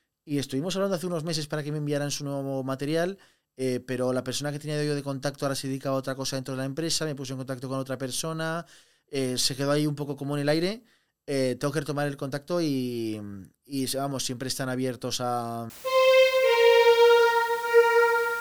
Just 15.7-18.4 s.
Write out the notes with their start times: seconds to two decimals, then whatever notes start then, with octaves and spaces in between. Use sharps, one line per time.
15.83 C5
16.42 A#4
17.60 A#4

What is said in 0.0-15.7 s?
Y estuvimos hablando hace unos meses para que me enviaran su nuevo material eh, pero la persona que tenía yo de contacto ahora se dedica a otra cosa dentro de la empresa, me puso en contacto con otra persona, eh, se quedó ahí un poco como en el aire. Eh, tengo que retomar el contacto y, vamos, siempre están abiertos a,